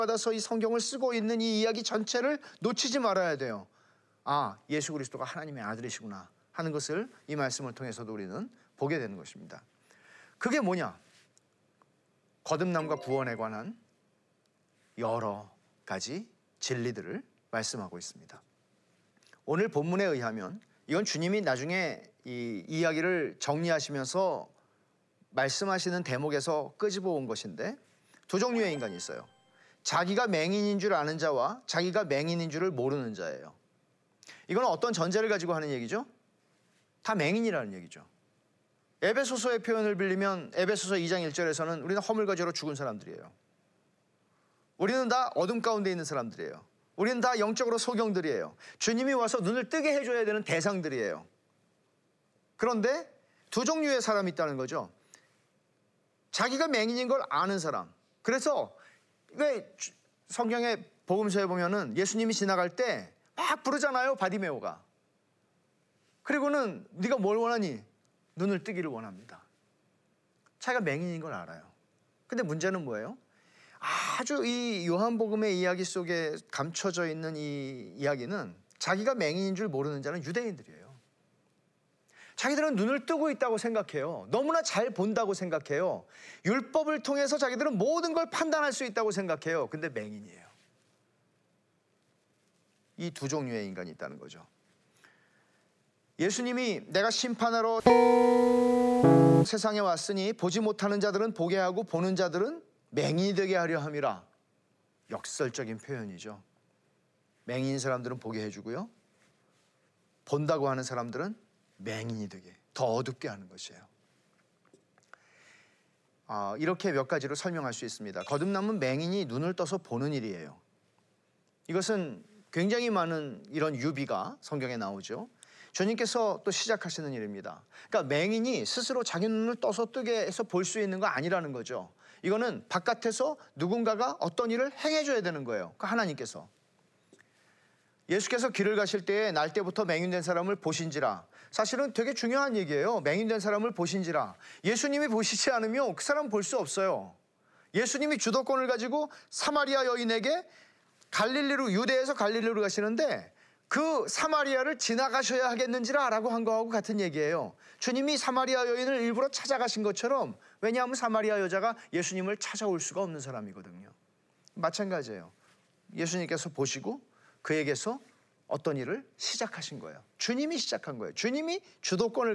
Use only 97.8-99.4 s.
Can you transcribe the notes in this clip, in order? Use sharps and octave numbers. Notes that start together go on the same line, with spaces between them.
B3 A#4
C#3 E3